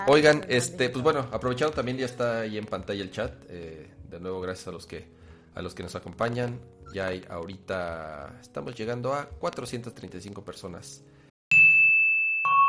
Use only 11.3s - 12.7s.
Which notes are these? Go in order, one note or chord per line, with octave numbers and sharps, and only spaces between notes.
E7
C#6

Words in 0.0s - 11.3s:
Oigan, este, pues bueno, aprovechando también ya está ahí en pantalla el chat. Eh, de nuevo, gracias a los que a los que nos acompañan. Ya hay ahorita, estamos llegando a 435 personas,